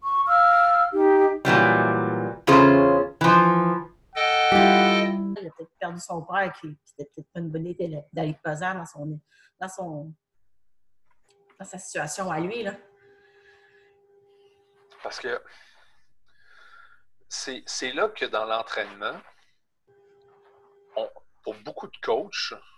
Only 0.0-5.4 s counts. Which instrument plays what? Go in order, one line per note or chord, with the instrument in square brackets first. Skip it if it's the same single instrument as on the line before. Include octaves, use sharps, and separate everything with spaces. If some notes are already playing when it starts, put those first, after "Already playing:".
[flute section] C#6
F5 E6 F6
D#4 G4
[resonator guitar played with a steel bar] A#2 E3 F#3 G3
E2 C#3 C#4 F4 G#4 C5
E3 F3
[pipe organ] A4 D#5 G5 [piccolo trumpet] F#5
[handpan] G3 E4 [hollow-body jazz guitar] F4 G4